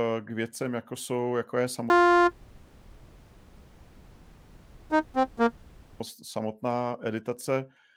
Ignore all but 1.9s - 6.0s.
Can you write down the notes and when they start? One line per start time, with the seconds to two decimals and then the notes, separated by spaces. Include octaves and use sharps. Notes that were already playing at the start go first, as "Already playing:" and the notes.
Already playing: F4
4.92 D#4
5.16 C4
5.39 A#3